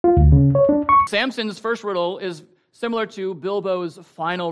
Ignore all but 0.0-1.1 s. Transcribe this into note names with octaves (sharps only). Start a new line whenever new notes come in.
F4
D2
C#3
C#5
D4
C#6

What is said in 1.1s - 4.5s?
Samson's first riddle is similar to Bilbo's final